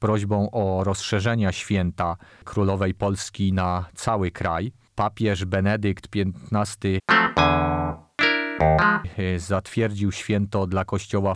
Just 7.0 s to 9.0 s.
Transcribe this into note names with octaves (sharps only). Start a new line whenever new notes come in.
F3 F#3 A3 C4
E2 D3 G#5
D4 E4 A#4
D#2
F3 G#3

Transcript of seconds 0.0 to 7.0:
prośbą o rozszerzenia święta Królowej Polski na cały kraj papież Benedykt XV